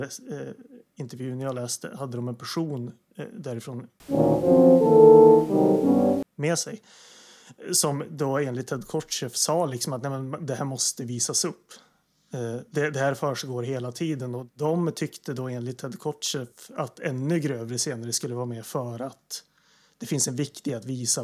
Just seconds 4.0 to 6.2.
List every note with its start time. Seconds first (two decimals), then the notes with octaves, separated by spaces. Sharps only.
4.10 D2 A#2 D#3 C#4
4.43 F#2 F3 C4 C#4 F#4 C5
4.81 D#3 E3 A#3 A4
5.50 C3 D#3 F#3 G3
5.84 G2 G3 B3 C#4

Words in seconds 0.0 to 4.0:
eh, intervjun jag läste, hade de en person eh, därifrån